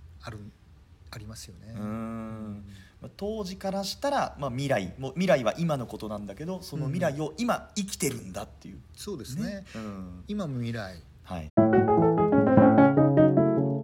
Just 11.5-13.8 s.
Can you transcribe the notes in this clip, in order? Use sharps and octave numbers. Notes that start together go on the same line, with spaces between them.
A2 E4
F#4
A2
G#4
E3 A4
G#3 G#4
C#4
A2
C4
A2 C4
C#4
C#3 C#4
C#3 D#4
F#3 D#4
A3 E4
C#3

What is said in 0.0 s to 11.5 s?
あるありますよね。うん。まあ当時からしたら、まあ、未来もう未来は今のことなんだけどその未来を今生きてるんだっていう、そうですね。うん。今も未来はい。